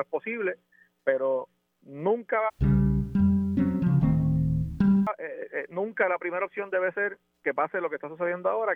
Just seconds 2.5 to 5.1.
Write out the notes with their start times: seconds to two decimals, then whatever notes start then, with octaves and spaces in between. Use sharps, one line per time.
2.61 B1 C#3 E3 G3
3.15 F2 G3
3.57 F#3 C4 C#4
3.82 C#3 F3
4.01 D1 D#3 A3 C4
4.80 G3